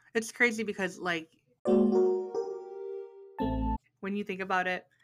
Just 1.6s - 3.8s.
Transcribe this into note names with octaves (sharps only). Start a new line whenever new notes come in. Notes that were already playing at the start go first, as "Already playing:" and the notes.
G#3 A#3 F#4 C5 D5
F#4 A#4
G4 A#4
A1 A3 C4 A5